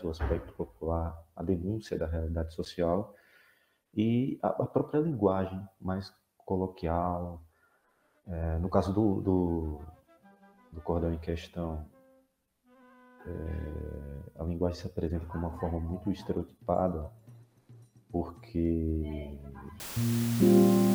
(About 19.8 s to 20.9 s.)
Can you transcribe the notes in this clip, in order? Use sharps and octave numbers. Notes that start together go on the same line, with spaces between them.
A#2
G3 C4 F4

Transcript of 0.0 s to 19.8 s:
o aspecto popular, a denúncia da realidade social e a, a própria linguagem mais coloquial. É, no caso do, do, do, cordão em questão, é, a linguagem se apresenta como uma forma muito estereotipada, porque